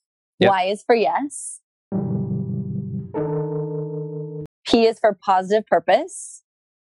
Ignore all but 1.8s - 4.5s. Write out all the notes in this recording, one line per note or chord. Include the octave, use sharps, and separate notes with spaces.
G2 B2 D3 E3 F#3 G3
D#3 D4 D#4 A4 A#4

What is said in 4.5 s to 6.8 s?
P is for positive purpose.